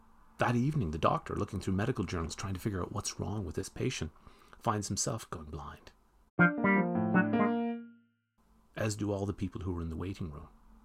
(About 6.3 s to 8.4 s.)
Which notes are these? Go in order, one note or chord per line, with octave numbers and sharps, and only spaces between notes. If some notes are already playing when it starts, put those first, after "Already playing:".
F3 D4
A#3
G3
F3
A2
F#3 D4
A#3
G#3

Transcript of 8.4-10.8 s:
as do all the people who were in the waiting room,